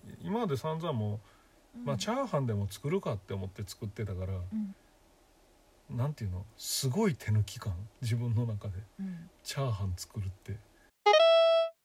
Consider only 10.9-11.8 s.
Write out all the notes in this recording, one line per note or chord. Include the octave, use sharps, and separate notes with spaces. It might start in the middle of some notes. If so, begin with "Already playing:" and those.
G#4
D#5
E5